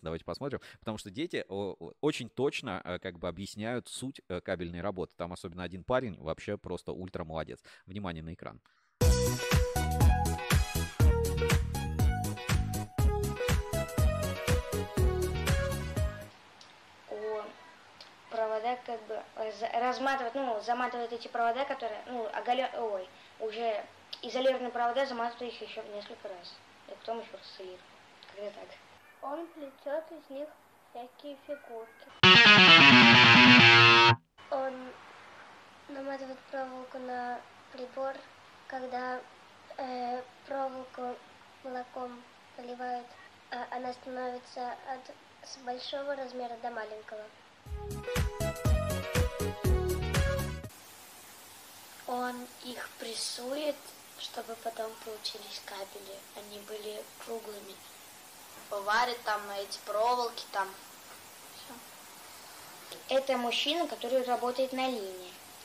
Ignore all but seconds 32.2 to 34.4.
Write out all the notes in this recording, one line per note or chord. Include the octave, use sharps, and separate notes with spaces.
F#3
A#3
G#3
F#3
E3
C#3
B2
A#2
B2
A#2
B2
B2
A#2